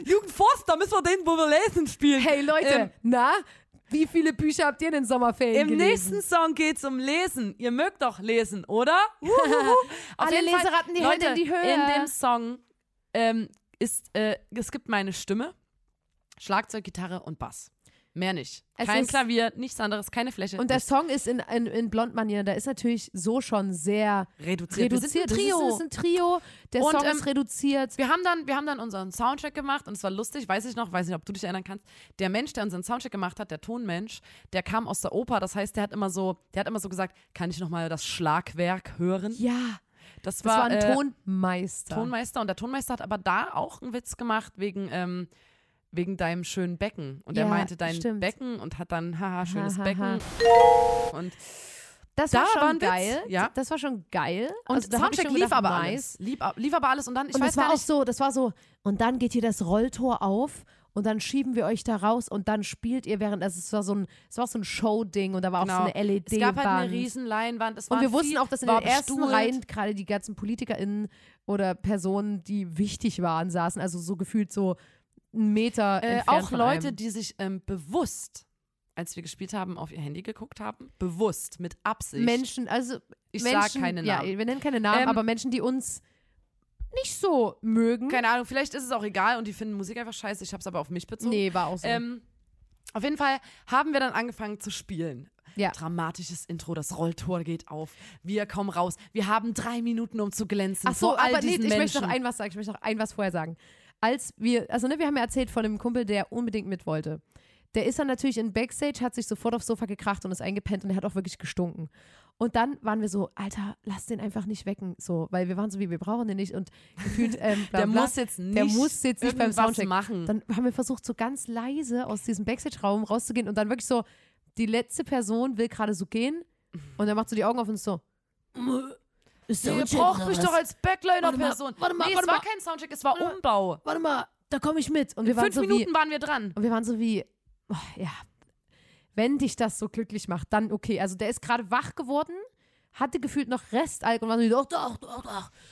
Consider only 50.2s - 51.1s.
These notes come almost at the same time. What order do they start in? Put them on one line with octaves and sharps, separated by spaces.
A#4 F5 A#5 B4 G#5